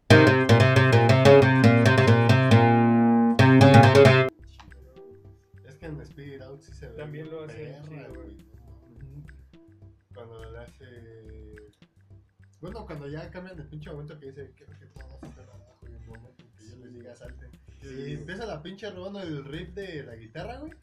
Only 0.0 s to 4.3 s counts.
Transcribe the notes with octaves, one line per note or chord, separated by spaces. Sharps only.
C3 D#3
C3
A#2
C3
C3
A#2
C3
C#3
C3
A#2
C3
C3
A#2
C3
A#2
C3
C#3
A#2
C3
C#3
C3